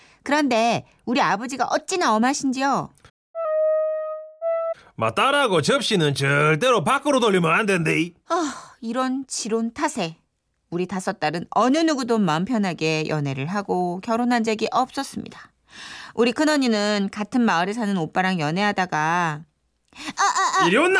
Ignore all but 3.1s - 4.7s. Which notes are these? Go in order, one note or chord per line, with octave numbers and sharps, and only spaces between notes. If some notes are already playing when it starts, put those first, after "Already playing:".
E5
D#5
E5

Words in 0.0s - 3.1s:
그런데 우리 아버지가 어찌나 엄하신지요.